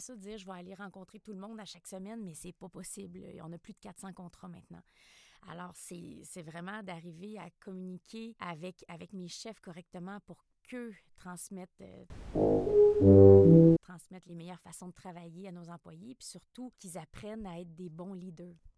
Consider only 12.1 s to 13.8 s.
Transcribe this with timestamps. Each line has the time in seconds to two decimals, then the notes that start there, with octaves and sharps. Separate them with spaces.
12.34 G#1
12.67 G#4
13.01 G2
13.45 E3